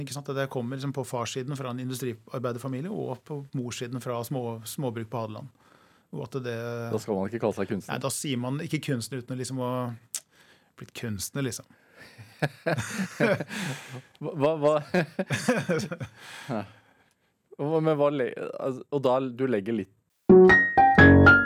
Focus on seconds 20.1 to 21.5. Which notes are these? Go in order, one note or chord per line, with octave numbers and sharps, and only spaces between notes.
F#3
A#6
G5
F#1 G#6
F6